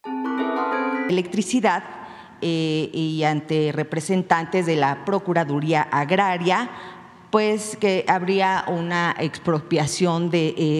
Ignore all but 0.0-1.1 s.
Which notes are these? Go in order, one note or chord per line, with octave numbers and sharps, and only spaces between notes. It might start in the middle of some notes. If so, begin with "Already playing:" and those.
C4 G#4 A5
E4 A#4 B5 C#6 D6 F#6
C#4 G#4 A4 B4 E5 A5
F#5 A5 B5 C6 D#6 F6
C4 C#4 A4 C5 G#6 D7
A4 F#6 B6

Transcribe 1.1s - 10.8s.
Electricidad y ante representantes de la Procuraduría Agraria pues que habría una expropiación de eh,